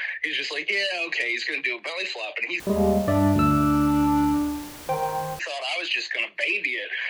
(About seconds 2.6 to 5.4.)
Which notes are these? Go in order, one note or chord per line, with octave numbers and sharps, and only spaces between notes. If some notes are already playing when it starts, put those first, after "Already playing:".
D#2 G3 G#3
G2 D4 D5 E5
D2 E6
D#3 C5 G5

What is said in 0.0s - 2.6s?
he was just like, yeah, okay, he's going to do a belly flop, and he